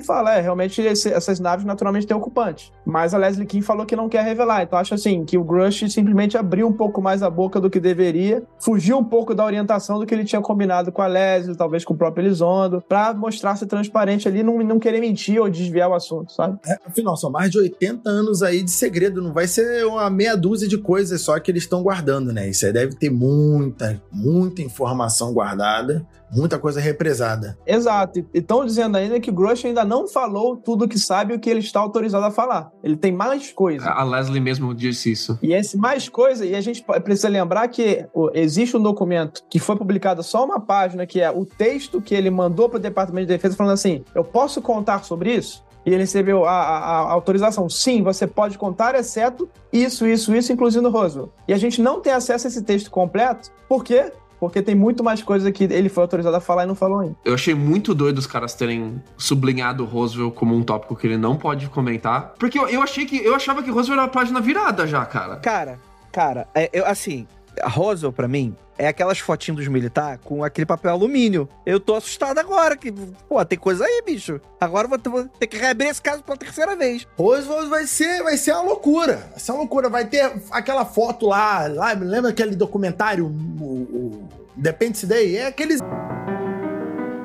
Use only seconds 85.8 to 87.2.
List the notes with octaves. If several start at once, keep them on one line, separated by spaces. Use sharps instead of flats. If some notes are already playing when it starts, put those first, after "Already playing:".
Already playing: A#1 F#3
A#1
A#1
G3
G3
D#4
A#3
B3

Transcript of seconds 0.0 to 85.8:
fala: é, realmente esse, essas naves naturalmente têm ocupantes. Mas a Leslie King falou que não quer revelar. Então acho assim que o Grush simplesmente abriu um pouco mais a boca do que deveria, fugiu um pouco da orientação do que ele tinha combinado com a Leslie, talvez com o próprio Elizondo, pra mostrar ser transparente ali, não, não querer mentir ou desviar o assunto, sabe? É, afinal, são mais de 80 anos aí de segredo, não vai ser uma meia dúzia de coisas só que eles estão guardando, né? Isso aí deve ter muita, muita informação guardada muita coisa represada. Exato. E estão dizendo ainda que o Grush ainda não falou tudo o que sabe o que ele está autorizado a falar. Ele tem mais coisa. A Leslie mesmo disse isso. E esse mais coisa, e a gente precisa lembrar que existe um documento que foi publicado só uma página, que é o texto que ele mandou para o Departamento de Defesa falando assim: eu posso contar sobre isso? E ele recebeu a, a, a, autorização. Sim, você pode contar, exceto isso, isso, isso, inclusive no Roosevelt. E a gente não tem acesso a esse texto completo, por quê? Porque tem muito mais coisa que ele foi autorizado a falar e não falou ainda. Eu achei muito doido os caras terem sublinhado o Roosevelt como um tópico que ele não pode comentar. Porque eu, eu achei que. Eu achava que Roosevelt era a página virada já, cara. Cara, cara, é, eu, assim, a Roosevelt, pra mim, é aquelas fotinhas dos militares com aquele papel alumínio. Eu tô assustado agora, que, pô, tem coisa aí, bicho. Agora vou ter, vou ter que reabrir esse caso pela terceira vez. Roosevelt vai ser, vai ser uma loucura. Vai ser uma loucura. Vai ter aquela foto lá, lá lembra aquele documentário, o, o Independence Day, é aqueles